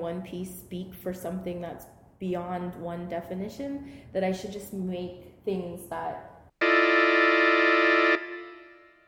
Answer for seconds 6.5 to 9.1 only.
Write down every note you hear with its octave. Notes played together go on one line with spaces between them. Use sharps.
E4 F4 A4 D5 D#5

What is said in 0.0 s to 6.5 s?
one piece speak for something that's beyond one definition, that I should just make things that